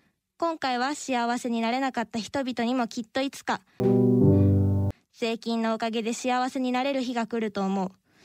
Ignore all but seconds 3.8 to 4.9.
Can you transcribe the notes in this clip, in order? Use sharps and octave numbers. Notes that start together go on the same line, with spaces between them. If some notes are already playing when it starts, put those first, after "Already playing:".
Already playing: B2 G3 B3
G1 G2 D3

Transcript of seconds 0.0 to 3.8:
今回は幸せになれなかった人々にもきっといつか